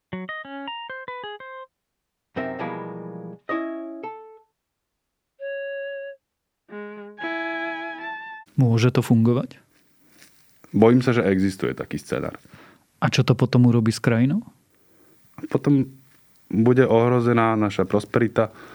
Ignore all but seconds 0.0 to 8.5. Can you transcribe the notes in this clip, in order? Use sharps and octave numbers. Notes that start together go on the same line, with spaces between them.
F#3
D#5
C#4
A#5
C5
B4
G#4
C5
F#2 C3 C4 D#4 A#4 E5
B2 E3 F3 G3 G#3 A#3
C#4 E4 C#5 D#5
A4
C#5
G#3
E4 G#5
A5